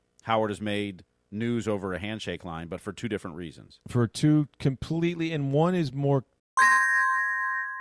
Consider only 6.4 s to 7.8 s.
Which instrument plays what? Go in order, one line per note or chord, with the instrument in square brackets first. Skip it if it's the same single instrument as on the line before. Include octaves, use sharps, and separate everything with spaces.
[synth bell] C6 G6 G#6 A#6